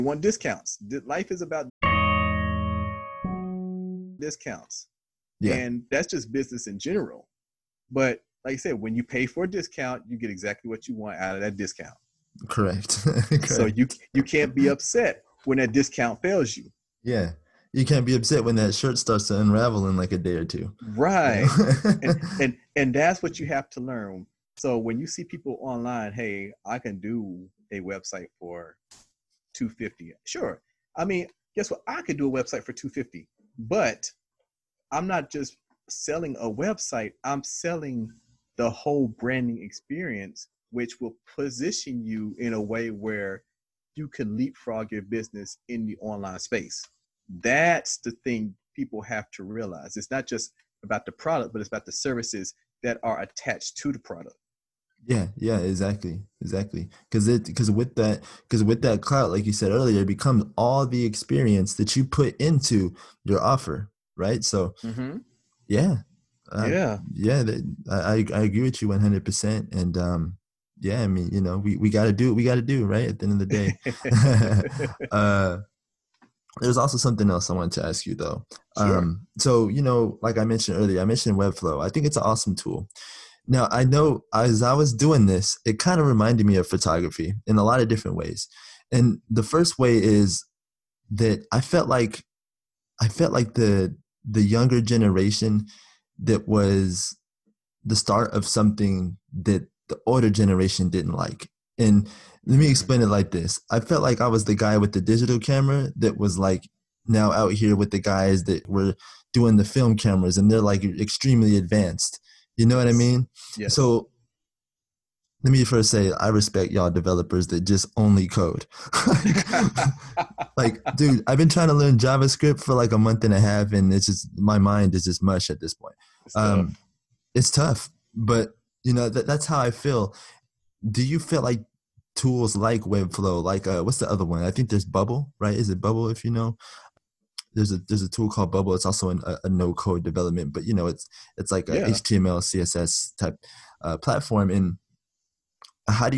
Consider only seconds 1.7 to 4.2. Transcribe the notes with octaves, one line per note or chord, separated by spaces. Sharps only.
E2 G#2 C#5 D#5
F#3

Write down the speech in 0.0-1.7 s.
want discounts. Life is about